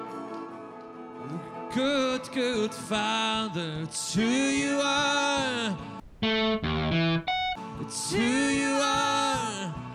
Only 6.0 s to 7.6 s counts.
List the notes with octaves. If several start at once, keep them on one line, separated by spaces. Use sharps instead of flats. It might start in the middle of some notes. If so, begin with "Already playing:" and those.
A3
D#2
E3
F#5